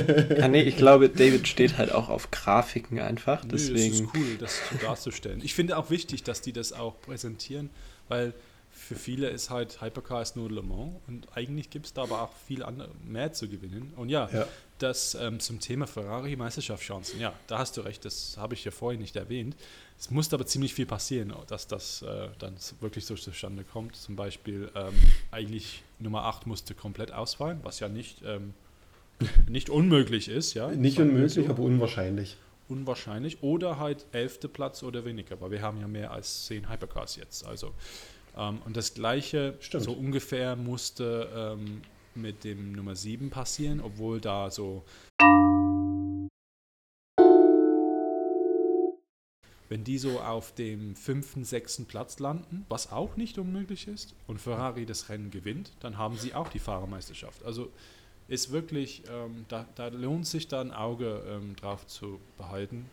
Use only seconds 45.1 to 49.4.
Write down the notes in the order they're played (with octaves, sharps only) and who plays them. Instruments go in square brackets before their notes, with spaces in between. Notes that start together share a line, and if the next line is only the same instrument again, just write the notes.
[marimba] F#2 D4 F5 B5 D6 A#6
[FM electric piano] D#4 F4 F#4 A4 E5 F#5